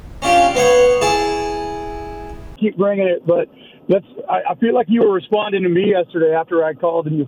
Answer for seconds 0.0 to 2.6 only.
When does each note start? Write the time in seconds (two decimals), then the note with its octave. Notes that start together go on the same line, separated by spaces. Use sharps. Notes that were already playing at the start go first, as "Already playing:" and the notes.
0.22 C#4 D4 F4 G4
0.55 B3 C5 C#5 F#5
1.01 E4 G#4 A5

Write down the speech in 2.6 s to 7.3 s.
Keep bringing it, but let's. I, I feel like you were responding to me yesterday after I called and you